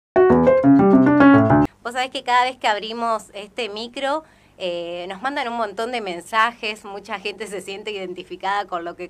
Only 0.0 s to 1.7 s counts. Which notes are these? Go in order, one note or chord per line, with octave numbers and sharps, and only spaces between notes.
F#4
E2
C5
C#3
G3
C3
D4
C#4
A2
D2